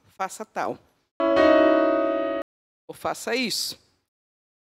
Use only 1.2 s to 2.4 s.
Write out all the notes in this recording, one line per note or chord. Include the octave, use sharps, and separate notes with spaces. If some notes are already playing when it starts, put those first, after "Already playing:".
Already playing: C#4 E4
D#4 F#4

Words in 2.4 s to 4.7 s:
ou faça isso.